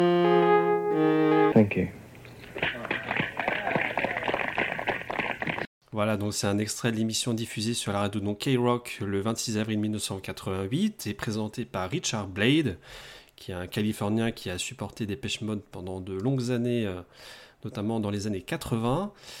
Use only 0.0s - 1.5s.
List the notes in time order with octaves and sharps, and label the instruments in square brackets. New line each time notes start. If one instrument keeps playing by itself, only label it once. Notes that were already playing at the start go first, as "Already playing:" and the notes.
Already playing: [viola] F3
[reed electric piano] G#4
G#4
[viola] D#3
[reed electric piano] G#4